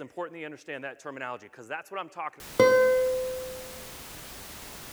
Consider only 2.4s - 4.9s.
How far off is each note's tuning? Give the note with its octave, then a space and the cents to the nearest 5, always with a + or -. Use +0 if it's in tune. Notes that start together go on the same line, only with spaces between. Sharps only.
C5 -35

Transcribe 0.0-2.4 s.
important that you understand that terminology because that's what I'm talking